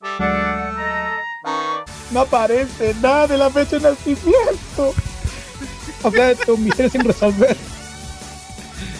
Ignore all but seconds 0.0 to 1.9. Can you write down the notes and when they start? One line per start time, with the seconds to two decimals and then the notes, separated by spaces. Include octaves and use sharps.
0.03 G3 A4 E5 D6
0.19 D2 F#3 G#3 A3 D4 D5 F#5 E6
0.77 A4 D#5 A#5
1.45 D#3 C#4 B4 F5 A5 A#5 C#6
1.73 D5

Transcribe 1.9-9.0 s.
no aparece nada de la fecha de nacimiento. O sea, esto es un misterio sin resolver.